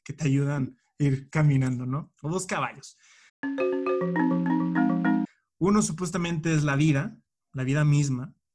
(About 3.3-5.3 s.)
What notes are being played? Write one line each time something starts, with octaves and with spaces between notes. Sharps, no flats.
C#4
F#4 C5
C#4
F#4 C5
F3
C4 D#4
F3
C4 D#4
F3
G#3 C4 D#4
F3
G#3 C4 D#4